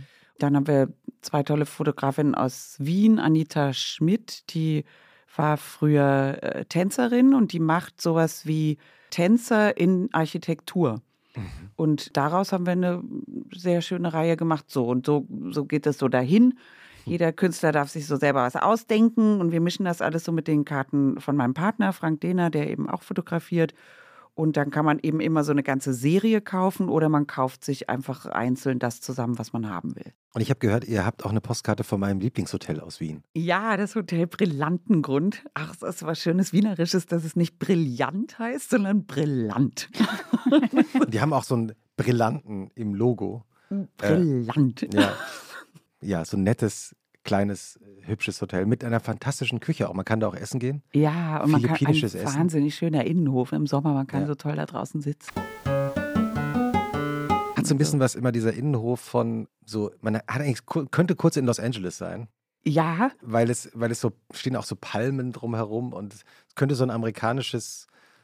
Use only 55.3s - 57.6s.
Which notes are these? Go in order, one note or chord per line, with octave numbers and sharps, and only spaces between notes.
A4
C#3
D4
A3
D3
B3
G#4
D3
G#4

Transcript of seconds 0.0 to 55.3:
dann haben wir zwei tolle Fotografinnen aus Wien, Anita Schmidt, die war früher äh, Tänzerin und die macht sowas wie Tänzer in Architektur. Und daraus haben wir eine sehr schöne Reihe gemacht. So und so, so geht es so dahin. Jeder Künstler darf sich so selber was ausdenken und wir mischen das alles so mit den Karten von meinem Partner Frank Dehner, der eben auch fotografiert. Und dann kann man eben immer so eine ganze Serie kaufen oder man kauft sich einfach einzeln das zusammen, was man haben will. Und ich habe gehört, ihr habt auch eine Postkarte von meinem Lieblingshotel aus Wien. Ja, das Hotel Brillantengrund. Ach, das ist was Schönes Wienerisches, dass es nicht brillant heißt, sondern brillant. Die haben auch so einen Brillanten im Logo. Brillant. Ja, ja so ein nettes, kleines, hübsches Hotel mit einer fantastischen Küche auch. Man kann da auch essen gehen. Ja, und man kann ein Essen. wahnsinnig schöner Innenhof im Sommer. Man kann Ja. so toll da draußen sitzen.